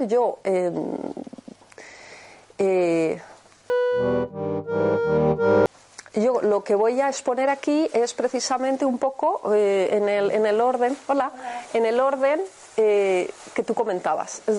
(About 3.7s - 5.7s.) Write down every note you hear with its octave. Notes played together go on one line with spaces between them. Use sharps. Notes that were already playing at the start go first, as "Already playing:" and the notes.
Already playing: B4
E2 B2 G3
G2 D#3 G3
G#2 E3 G3 A#4
D#2 D#3 G3
G#2 G3 A#4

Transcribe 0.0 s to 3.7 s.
yo eh,